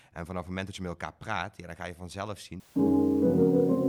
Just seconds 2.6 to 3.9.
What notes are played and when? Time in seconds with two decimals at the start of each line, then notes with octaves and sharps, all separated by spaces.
2.76 F#2 D#3 G#3
3.22 F2 C#3 F#3 B3 B4
3.38 A#3 A#4
3.53 B3 B4
3.68 C#3 F#3 C4 C5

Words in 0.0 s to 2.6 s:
En vanaf het moment dat je met elkaar praat, ja, dan ga je vanzelf zien